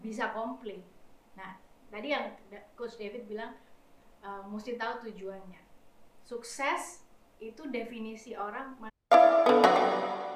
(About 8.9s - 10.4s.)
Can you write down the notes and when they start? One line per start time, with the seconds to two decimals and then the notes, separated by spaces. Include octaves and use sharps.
9.11 E4 D5 F5
9.46 D3 B3
9.64 F#3 F#4
9.76 G3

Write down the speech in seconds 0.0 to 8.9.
bisa komplain nah tadi yang coach David bilang uh, mesti tahu tujuannya sukses itu definisi orang